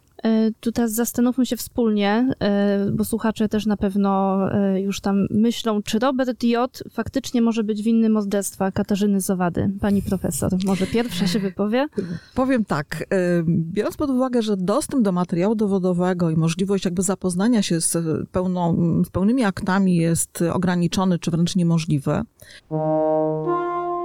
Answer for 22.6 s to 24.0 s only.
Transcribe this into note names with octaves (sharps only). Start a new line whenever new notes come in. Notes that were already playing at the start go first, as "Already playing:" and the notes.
D#3
F4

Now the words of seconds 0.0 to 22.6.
E, Tu teraz zastanówmy się wspólnie, e, bo słuchacze też na pewno e, już tam myślą, czy Robert J. faktycznie może być winny morderstwa Katarzyny Zowady. Pani profesor, może pierwsza się wypowie? Powiem tak, biorąc pod uwagę, że dostęp do materiału dowodowego i możliwość jakby zapoznania się z, pełną, z pełnymi aktami jest ograniczony czy wręcz niemożliwy,